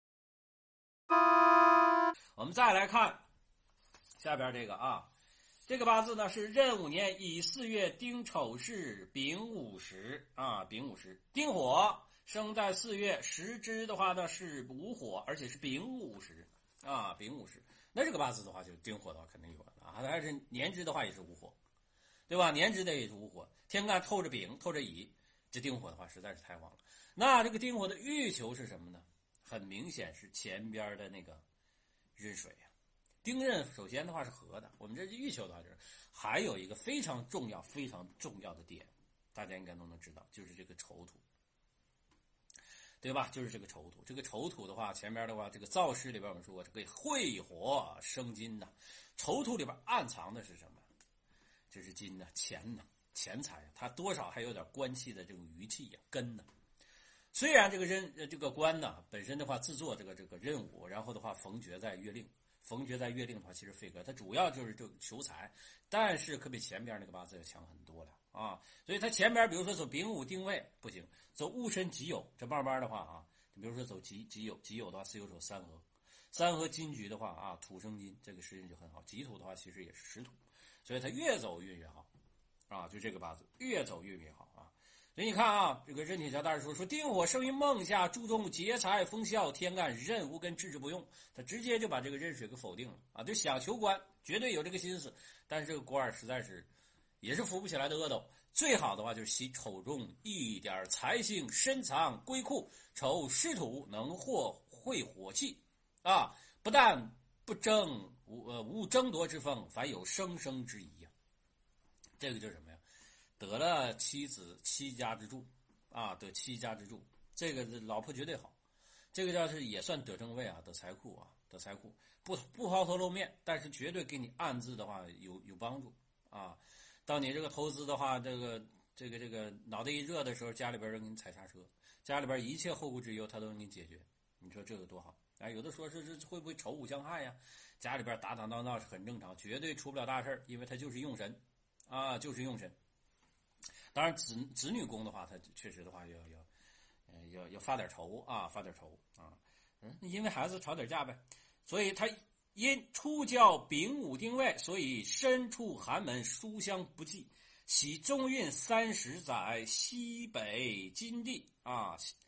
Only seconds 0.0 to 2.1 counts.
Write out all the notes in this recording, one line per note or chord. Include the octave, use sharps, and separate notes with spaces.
E4 F4 D#6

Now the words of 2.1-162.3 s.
我们再来看下边这个啊。这个八字呢是壬午年乙巳月丁丑日丙午时啊，丙午时丁火生在四月，时支的话呢是午火，而且是丙午时啊，丙午时。那这个八字的话，就丁火的话肯定有了啊，还是年支的话也是午火，对吧？年支的也是午火，天干透着丙，透着乙，这丁火的话实在是太旺了。那这个丁火的欲求是什么呢？很明显是前边的那个壬水呀。丁壬首先的话是合的，我们这欲求的话就是还有一个非常重要、非常重要的点，大家应该都能知道，就是这个丑土，对吧？就是这个丑土。这个丑土的话，前面的话，这个造师里边我们说过，这个会火生金呐。丑土里边暗藏的是什么？这是金呐，钱呐，钱财。它多少还有点官气的这种余气呀，根呢。虽然这个任这个官呢本身的话自作这个这个任务，然后的话逢爵在月令。逢爵在月令的话，其实费格，他主要就是就求财，但是可比前边那个八字要强很多了啊。所以它前边比如说走丙午定位不行，走戊申己酉，这慢慢的话啊，你比如说走己己酉，己酉的话巳酉走三合，三合金局的话啊，土生金，这个时间就很好。己土的话其实也是实土，所以它越走运越好啊，就这个八字越走运越好啊。所以你看啊，这个任铁桥大师说说丁火生于梦下，注重劫财风效，天干任无根，置之不用。他直接就把这个壬水给否定了啊！就想求官，绝对有这个心思，但是这个官实在是也是扶不起来的阿斗。最好的话就是喜丑中一点财星深藏归库，丑湿土能获会火气啊！不但不争无呃无争夺之风，反有生生之仪呀。这个叫什么呀？得了妻子妻家之助，啊，得妻家之助，这个老婆绝对好，这个叫是也算得正位啊，得财库啊，得财库，不不抛头露面，但是绝对给你暗自的话有有帮助啊。当你这个投资的话，这个这个这个脑袋一热的时候，家里边人给你踩刹车，家里边一切后顾之忧他都能给你解决，你说这个多好啊！有的说是是会不会丑五相害呀？家里边打打闹闹是很正常，绝对出不了大事因为他就是用神啊，就是用神。当然，子子女宫的话，他确实的话要要，呃，要要发点愁啊，发点愁啊，嗯，因为孩子吵点架呗，所以他因初教丙午丁未，所以身处寒门，书香不济，喜中运三十载，西北金地啊，